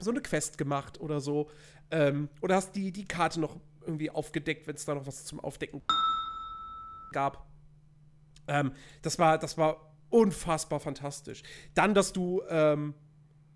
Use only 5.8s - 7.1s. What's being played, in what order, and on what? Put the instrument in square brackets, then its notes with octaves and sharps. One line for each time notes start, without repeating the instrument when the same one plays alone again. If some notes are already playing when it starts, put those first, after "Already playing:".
[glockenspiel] E6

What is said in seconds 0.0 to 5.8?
so eine Quest gemacht oder so. Ähm, oder hast die, die Karte noch irgendwie aufgedeckt, wenn es da noch was zum Aufdecken